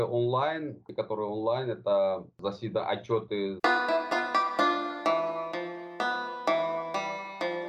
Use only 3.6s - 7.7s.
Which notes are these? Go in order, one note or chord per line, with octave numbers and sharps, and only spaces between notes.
B3 F4
E4
B3 F4
G4
D4 F4
E3
F3
B3
E3
G3
F3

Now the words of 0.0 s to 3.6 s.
онлайн, те, которые онлайн, это заседа, отчеты